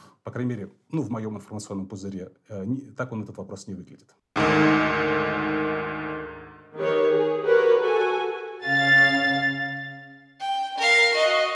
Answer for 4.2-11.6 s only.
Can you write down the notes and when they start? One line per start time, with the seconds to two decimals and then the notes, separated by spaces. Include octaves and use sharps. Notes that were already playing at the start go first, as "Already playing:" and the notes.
4.36 D2 G#2 D3 D#3
6.76 D#3 G4 B4 C#5
7.09 G#4
7.42 F#4 G4 A#4 B4 C#5
7.80 F#4 A4 G#5
8.67 C#3 F5 A6
10.41 G5
10.78 A#4 F5
11.14 F#4 D#5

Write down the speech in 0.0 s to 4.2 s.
по крайней мере, ну, в моем информационном пузыре, э, так он этот вопрос не выглядит.